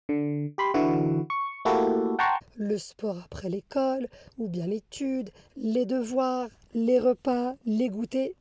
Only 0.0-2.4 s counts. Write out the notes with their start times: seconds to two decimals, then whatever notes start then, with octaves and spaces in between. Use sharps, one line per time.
0.09 D3
0.58 G4 B5 C6
0.74 D3 E3 E4 F#4
1.30 C#6
1.65 A3 A#3 E4 F#4 G4 A4
2.19 F#5 G5 A5 A#5 C6 C#6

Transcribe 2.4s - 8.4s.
le sport après l'école, ou bien l'étude, les devoirs, les repas, les goûters.